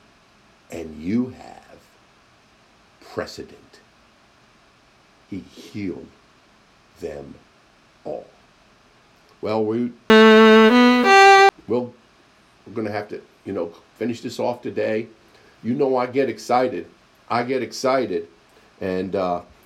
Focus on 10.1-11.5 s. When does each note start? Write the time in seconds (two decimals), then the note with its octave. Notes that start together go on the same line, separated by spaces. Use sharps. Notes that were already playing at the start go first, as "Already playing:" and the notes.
Already playing: A3
10.73 B3
11.07 G4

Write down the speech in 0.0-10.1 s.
and you have precedent. He healed them all. Well, we